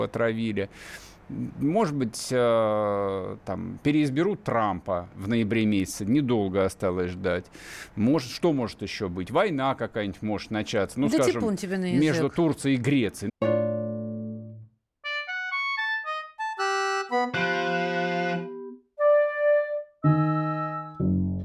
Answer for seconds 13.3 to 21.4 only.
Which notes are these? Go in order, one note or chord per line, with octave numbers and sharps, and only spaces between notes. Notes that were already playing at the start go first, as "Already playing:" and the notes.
A2 A3 D4 F4 C#5
D5
F#5
C#6
A5
D#5
A5
G4 E6 F#6
B3 B5
F3 B3 G4 F#6
D5
D#3 D#5 G#5 E6
F#1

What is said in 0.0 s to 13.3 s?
отравили. Может быть, э, там, переизберут Трампа в ноябре месяце, недолго осталось ждать. Может, что может еще быть? Война какая-нибудь может начаться, ну, да скажем, тебе на между Турцией и Грецией.